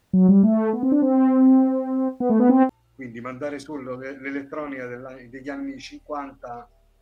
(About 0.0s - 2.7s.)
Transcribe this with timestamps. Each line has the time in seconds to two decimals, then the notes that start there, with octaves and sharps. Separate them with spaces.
0.13 F#3
0.29 G3
0.43 A3
0.73 B3
0.83 C4
0.92 D4
1.02 C4
2.20 B3
2.30 A3
2.40 B3
2.49 C4